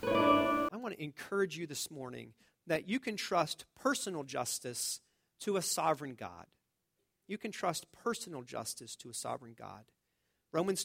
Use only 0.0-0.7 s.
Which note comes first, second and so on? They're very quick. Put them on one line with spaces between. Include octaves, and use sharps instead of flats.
B4 C#5 E4 D5 D4